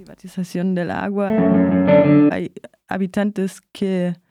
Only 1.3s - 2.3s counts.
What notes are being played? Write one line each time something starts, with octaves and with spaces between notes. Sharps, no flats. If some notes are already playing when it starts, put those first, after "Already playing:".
Already playing: A3
F#2
F#2
F#2
D3 D4
D3